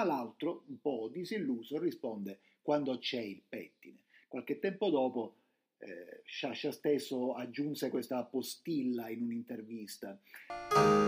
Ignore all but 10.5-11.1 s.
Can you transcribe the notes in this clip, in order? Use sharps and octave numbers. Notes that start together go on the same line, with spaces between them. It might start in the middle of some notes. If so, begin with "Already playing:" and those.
Already playing: D4 F4
G#4
D#2 D#3 G#3 D#4 G4